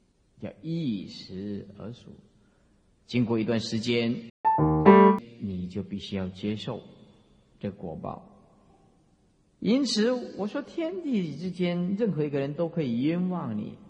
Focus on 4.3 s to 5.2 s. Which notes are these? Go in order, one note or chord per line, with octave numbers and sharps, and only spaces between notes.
A5
D#2
G3 A3